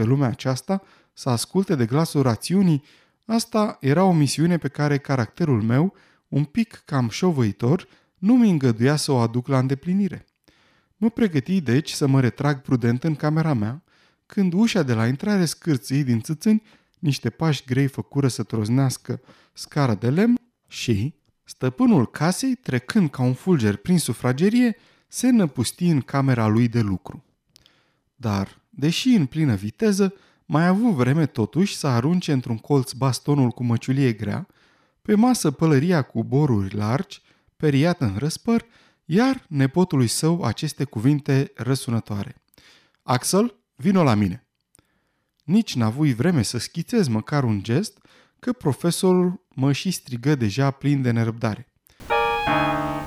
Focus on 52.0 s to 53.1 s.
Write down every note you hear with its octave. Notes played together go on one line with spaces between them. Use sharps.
A#4 D5 G#5
D2 D#4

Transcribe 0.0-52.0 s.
lumea aceasta să asculte de glasul rațiunii Asta era o misiune pe care caracterul meu, un pic cam șovăitor, nu mi îngăduia să o aduc la îndeplinire. Mă pregăti deci să mă retrag prudent în camera mea, când ușa de la intrare scârții din țâțâni, niște pași grei făcură să troznească scara de lemn și, stăpânul casei, trecând ca un fulger prin sufragerie, se năpusti în camera lui de lucru. Dar, deși în plină viteză, mai a avut vreme totuși să arunce într-un colț bastonul cu măciulie grea, pe masă pălăria cu boruri largi, periat în răspăr, iar nepotului său aceste cuvinte răsunătoare. Axel, vino la mine! Nici n-avui vreme să schițez măcar un gest, că profesorul mă și strigă deja plin de nerăbdare.